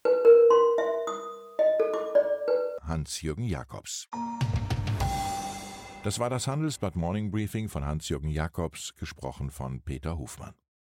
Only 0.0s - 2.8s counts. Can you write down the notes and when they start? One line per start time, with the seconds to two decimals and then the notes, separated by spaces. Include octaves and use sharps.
0.05 B4
0.25 A#4
0.50 C6
0.78 E5
1.07 D#6
1.59 D#5
1.80 A4
1.94 D6
2.15 D5
2.48 B4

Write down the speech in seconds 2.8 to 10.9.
Hans-Jürgen Jakobs. Das war das Handelsblatt Morning Briefing von Hans-Jürgen Jakobs, gesprochen von Peter Hofmann.